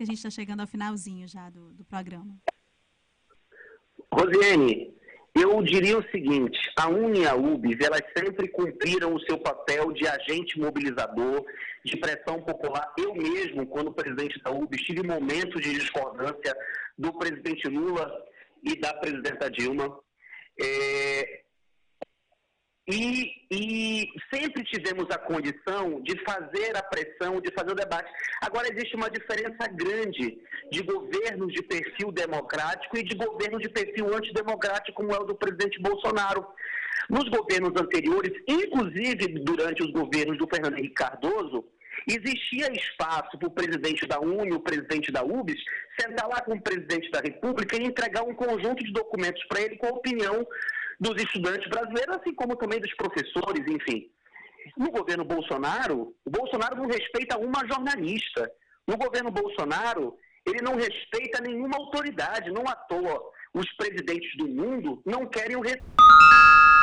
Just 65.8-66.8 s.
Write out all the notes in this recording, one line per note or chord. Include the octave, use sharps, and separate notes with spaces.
D#6
F6
E7
G#6